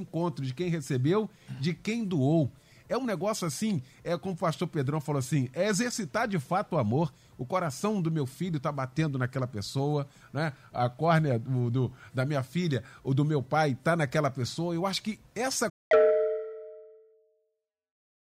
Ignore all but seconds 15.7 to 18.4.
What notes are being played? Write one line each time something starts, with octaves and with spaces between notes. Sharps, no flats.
A4 D#5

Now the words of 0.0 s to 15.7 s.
encontro de quem recebeu, de quem doou. É um negócio assim, é como o pastor Pedrão falou assim, é exercitar de fato o amor. O coração do meu filho está batendo naquela pessoa, né? A córnea do, do, da minha filha ou do meu pai está naquela pessoa. Eu acho que essa